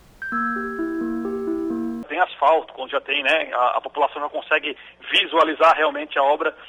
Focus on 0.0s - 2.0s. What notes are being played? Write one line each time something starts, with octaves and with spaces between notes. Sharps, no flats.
G6
A#3 E6 G#6
G4
E4
A#3
G4
E4
A#3